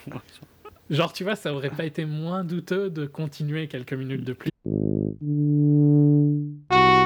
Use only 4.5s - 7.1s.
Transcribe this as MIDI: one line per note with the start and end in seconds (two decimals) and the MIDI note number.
4.65 5.08 32
5.22 6.63 50
6.71 7.03 36
6.71 7.03 66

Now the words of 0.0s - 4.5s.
Genre, tu vois, ça aurait pas été moins douteux de continuer quelques minutes de Puis,